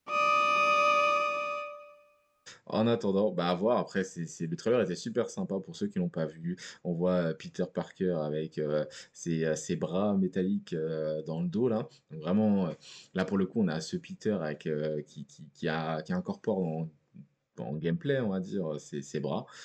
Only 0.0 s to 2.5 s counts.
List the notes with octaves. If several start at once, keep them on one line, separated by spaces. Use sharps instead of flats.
D5 D#6